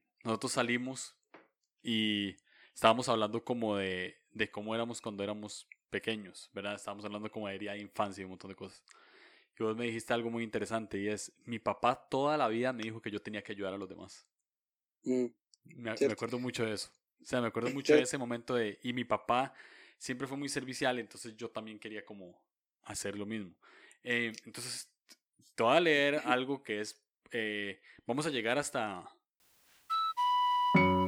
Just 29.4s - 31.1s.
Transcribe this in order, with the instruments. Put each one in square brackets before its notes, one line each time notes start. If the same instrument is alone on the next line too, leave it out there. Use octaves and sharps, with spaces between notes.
[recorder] E6
B5
[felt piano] F#2 C#7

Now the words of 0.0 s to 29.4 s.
nosotros salimos y estábamos hablando como de, de cómo éramos cuando éramos pequeños, ¿verdad? Estábamos hablando como de de infancia y un montón de cosas. Y vos me dijiste algo muy interesante y es, mi papá toda la vida me dijo que yo tenía que ayudar a los demás. Mm, me, acuerdo mucho de eso. O sea, me acuerdo mucho de ese momento de, y mi papá siempre fue muy servicial, entonces yo también quería como hacer lo mismo. Eh, entonces, te voy a leer algo que es, eh, vamos a llegar hasta,